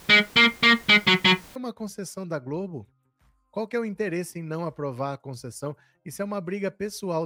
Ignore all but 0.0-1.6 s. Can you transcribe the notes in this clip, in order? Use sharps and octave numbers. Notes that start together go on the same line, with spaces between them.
G#3
A#3
A#3
G#3
F#3
F#3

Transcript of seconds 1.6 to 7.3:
uma concessão da Globo. Qual que é o interesse em não aprovar a concessão? Isso é uma briga pessoal